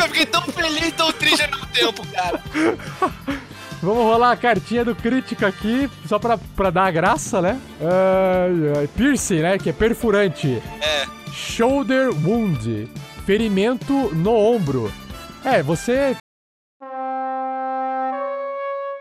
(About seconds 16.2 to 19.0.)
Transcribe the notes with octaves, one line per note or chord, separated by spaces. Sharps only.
C4
C#5